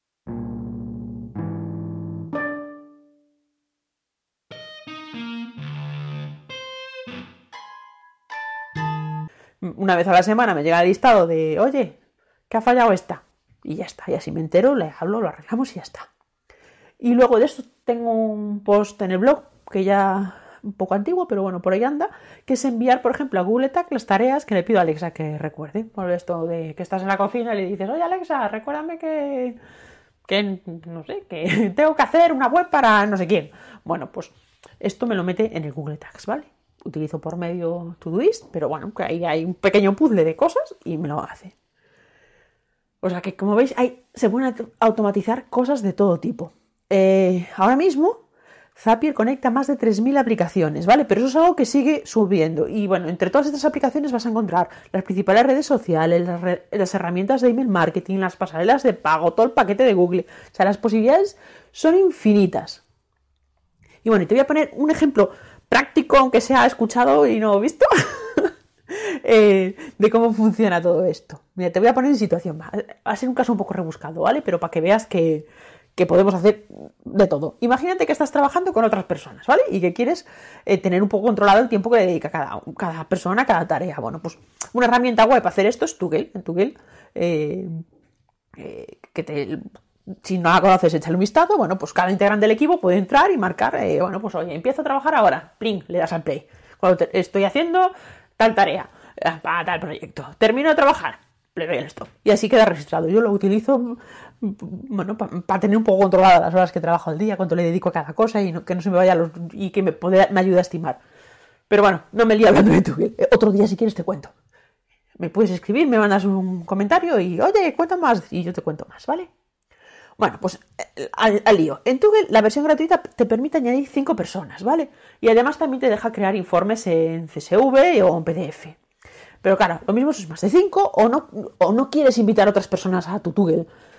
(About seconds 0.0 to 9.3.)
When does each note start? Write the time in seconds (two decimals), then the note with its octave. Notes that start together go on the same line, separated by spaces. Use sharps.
0.27 C2 A#2
1.36 G#2 E3
2.33 D4 D5
4.52 D#5
4.87 D#4
5.14 A#3
5.58 D2
6.50 C5
7.08 F#2 B3
7.53 G#5 B5 C6
8.30 D5 A5 B5
8.75 D#3 G#4 A5 B5